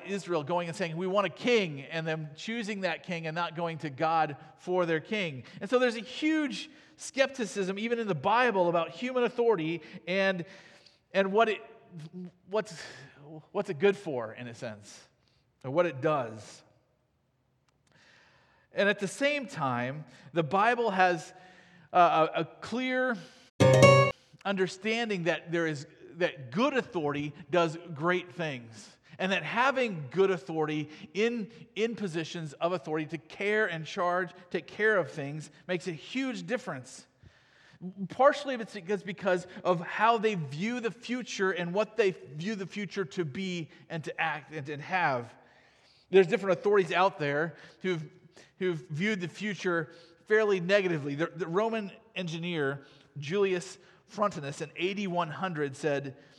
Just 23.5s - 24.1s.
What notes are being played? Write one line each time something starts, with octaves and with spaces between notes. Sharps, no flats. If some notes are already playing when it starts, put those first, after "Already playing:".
C3 C#5
D#5
C#5